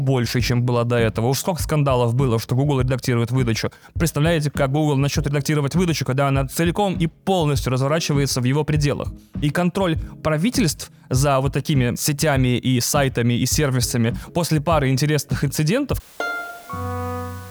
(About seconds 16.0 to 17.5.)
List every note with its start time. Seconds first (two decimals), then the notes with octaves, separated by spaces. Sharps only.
16.20 F5
16.70 F#2 B3 C#6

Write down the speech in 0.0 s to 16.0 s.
больше, чем было до этого. Уж сколько скандалов было, что Google редактирует выдачу. Представляете, как Google начнет редактировать выдачу, когда она целиком и полностью разворачивается в его пределах. И контроль правительств за вот такими сетями и сайтами и сервисами после пары интересных инцидентов,